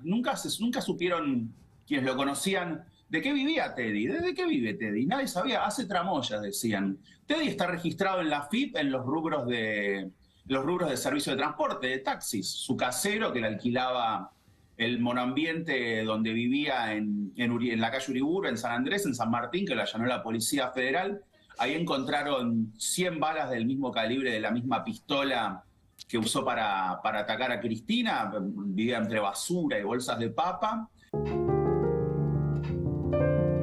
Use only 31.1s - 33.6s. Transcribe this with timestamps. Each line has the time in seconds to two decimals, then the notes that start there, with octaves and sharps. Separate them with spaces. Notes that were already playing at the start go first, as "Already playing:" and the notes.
31.13 D2 G#4
31.31 D2 F4
31.47 D3 G4
31.65 F3 G#4
31.82 F3 A#4
32.00 D3
32.17 D2
32.35 D3
32.51 F3
32.69 F2
32.86 D3
33.03 F2
33.13 D5
33.20 D3 C5
33.37 F3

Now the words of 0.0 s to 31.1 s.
Nunca, se, nunca supieron quienes lo conocían de qué vivía Teddy. ¿De, qué vive Teddy? Nadie sabía. Hace tramoyas, decían. Teddy está registrado en la FIP en los rubros de, los rubros de servicio de transporte, de taxis. Su casero, que le alquilaba el monoambiente donde vivía en, en la calle Uriburu, en San Andrés, en San Martín, que lo allanó la Policía Federal. Ahí encontraron 100 balas del mismo calibre, de la misma pistola que usó para, para atacar a Cristina. Vivía entre basura y bolsas de papa.